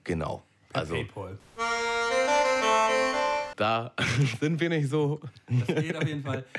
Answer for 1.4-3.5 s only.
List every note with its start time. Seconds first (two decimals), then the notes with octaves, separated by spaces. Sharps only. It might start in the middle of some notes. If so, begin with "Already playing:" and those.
1.59 A#3
2.10 C4
2.27 D4
2.44 C4
2.61 A3
2.88 C4
3.13 D4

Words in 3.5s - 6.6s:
da sind wir nicht so. Das geht auf jeden Fall.